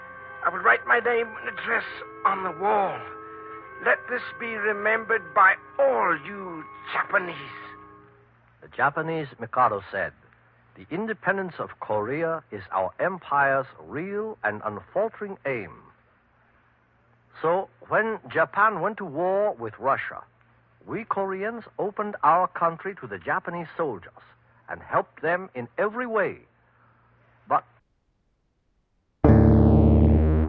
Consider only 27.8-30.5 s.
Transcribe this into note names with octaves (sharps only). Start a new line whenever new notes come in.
D#2 A2 D3